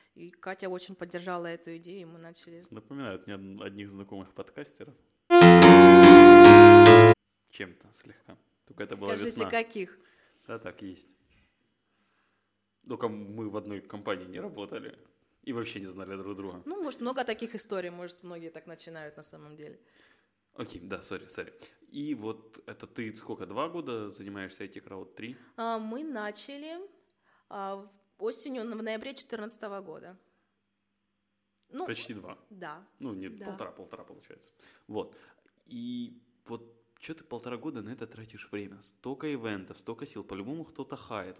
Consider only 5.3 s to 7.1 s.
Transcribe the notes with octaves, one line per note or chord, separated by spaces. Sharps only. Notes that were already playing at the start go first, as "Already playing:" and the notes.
Already playing: F4
F2
F#2 F4
G2
G#2
A2